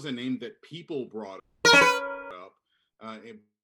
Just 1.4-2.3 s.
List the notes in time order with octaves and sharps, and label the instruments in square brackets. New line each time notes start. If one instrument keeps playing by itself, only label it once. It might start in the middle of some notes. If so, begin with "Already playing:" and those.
[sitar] A#4
C#4
B4